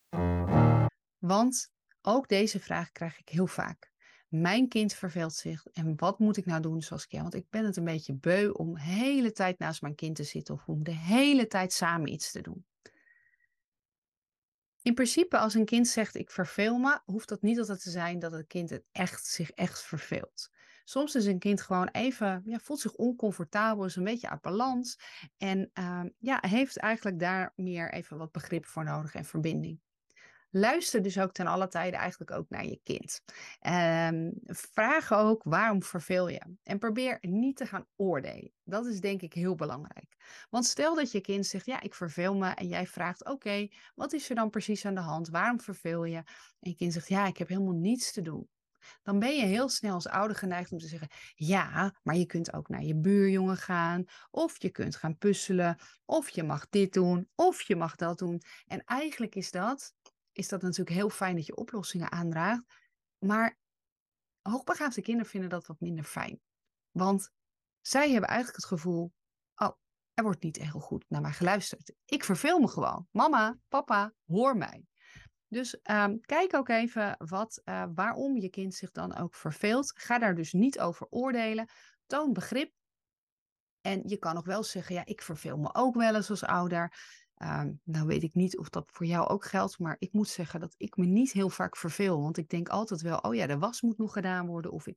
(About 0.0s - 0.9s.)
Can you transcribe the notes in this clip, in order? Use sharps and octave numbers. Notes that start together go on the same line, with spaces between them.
F2
D#2 A#2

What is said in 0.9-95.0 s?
Want ook deze vraag krijg ik heel vaak. Mijn kind verveelt zich en wat moet ik nou doen zoals ik Want ik ben het een beetje beu om de hele tijd naast mijn kind te zitten of om de hele tijd samen iets te doen. In principe, als een kind zegt ik verveel me, hoeft dat niet altijd te zijn dat het kind het echt, zich echt verveelt. Soms is een kind gewoon even, ja, voelt zich oncomfortabel, is een beetje uit balans en uh, ja, heeft eigenlijk daar meer even wat begrip voor nodig en verbinding. Luister dus ook ten alle tijde eigenlijk ook naar je kind. Um, vraag ook waarom verveel je. En probeer niet te gaan oordelen. Dat is denk ik heel belangrijk. Want stel dat je kind zegt, ja, ik verveel me. En jij vraagt, oké, wat is er dan precies aan de hand? Waarom verveel je? En je kind zegt, ja, ik heb helemaal niets te doen dan ben je heel snel als ouder geneigd om te zeggen: ja, maar je kunt ook naar je buurjongen gaan, of je kunt gaan puzzelen, of je mag dit doen, of je mag dat doen. En eigenlijk is dat is dat natuurlijk heel fijn dat je oplossingen aandraagt. Maar hoogbegaafde kinderen vinden dat wat minder fijn. Want zij hebben eigenlijk het gevoel: oh, er wordt niet heel goed naar mij geluisterd. Ik verveel me gewoon. Mama, papa, hoor mij. Dus ehm, kijk ook even wat, uh, waarom je kind zich dan ook verveelt. Ga daar dus niet over oordelen. Toon begrip. En je kan nog wel zeggen, ja, ik verveel me ook wel eens als ouder. Um, nou weet ik niet of dat voor jou ook geldt, maar ik moet zeggen dat ik me niet heel vaak verveel. Want ik denk altijd wel, oh ja, de was moet nog gedaan worden of ik